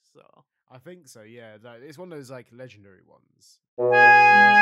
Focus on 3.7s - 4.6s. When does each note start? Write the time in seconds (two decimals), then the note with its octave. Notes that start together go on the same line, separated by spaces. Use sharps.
3.79 B2
3.90 G#4 G#5
4.04 B2
4.28 G#3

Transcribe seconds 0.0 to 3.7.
So, I think so. Yeah, like, it's one of those like legendary ones.